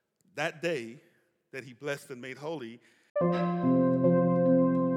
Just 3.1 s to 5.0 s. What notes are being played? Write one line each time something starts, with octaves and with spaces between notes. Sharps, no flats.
D5
F3 C5
C3
F3 C5
C4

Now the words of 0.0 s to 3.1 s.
that day that he blessed and made holy,